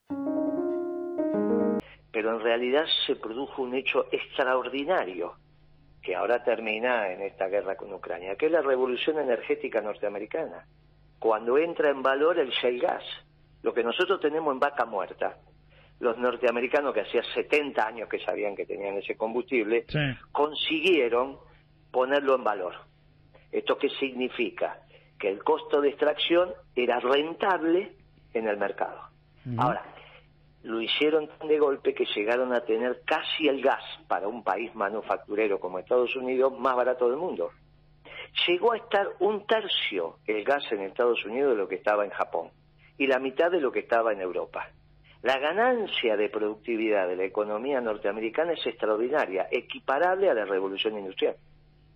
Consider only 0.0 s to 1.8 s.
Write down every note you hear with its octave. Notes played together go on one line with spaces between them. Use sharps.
C#4
D#4
D#4
D#4
F4
D#4
G#3
A#3
D#4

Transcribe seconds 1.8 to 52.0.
Pero en realidad se produjo un hecho extraordinario que ahora termina en esta guerra con Ucrania, que es la revolución energética norteamericana. Cuando entra en valor el shale gas, Lo que nosotros tenemos en vaca muerta, los norteamericanos que hacía 70 años que sabían que tenían ese combustible, consiguieron ponerlo en valor. ¿Esto qué significa? Que el costo de extracción era rentable en el mercado. Ahora, lo hicieron de golpe que llegaron a tener casi el gas para un país manufacturero como Estados Unidos más barato del mundo. Llegó a estar un tercio el gas en Estados Unidos de lo que estaba en Japón y la mitad de lo que estaba en Europa. La ganancia de productividad de la economía norteamericana es extraordinaria, equiparable a la revolución industrial.